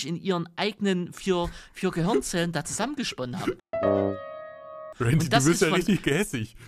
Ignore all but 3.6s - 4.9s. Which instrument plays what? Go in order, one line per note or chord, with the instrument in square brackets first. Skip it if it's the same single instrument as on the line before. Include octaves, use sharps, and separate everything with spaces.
[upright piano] E5
[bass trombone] G2 [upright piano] C#5 D#5